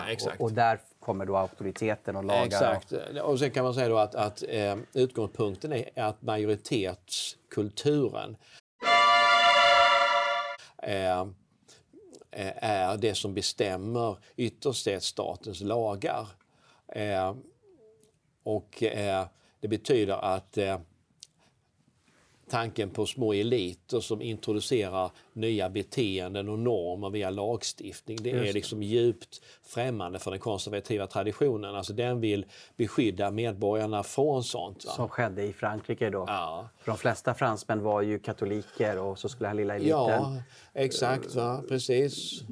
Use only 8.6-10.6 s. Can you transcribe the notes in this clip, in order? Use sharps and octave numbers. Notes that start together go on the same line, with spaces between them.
D5 F5 B5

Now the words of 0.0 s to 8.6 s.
Nej, och, och, där kommer då auktoriteten och lagar. Exakt. Och sen kan man säga då att, att eh, utgångspunkten är att majoritetskulturen